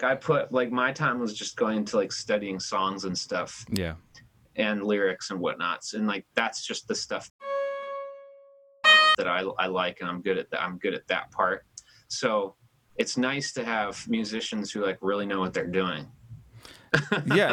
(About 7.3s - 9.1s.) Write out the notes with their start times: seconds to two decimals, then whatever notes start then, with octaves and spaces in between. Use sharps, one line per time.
7.42 C#5
8.84 D#5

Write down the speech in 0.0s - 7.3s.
I put like my time was just going to like studying songs and stuff Yeah. and lyrics and whatnots, and like that's just the stuff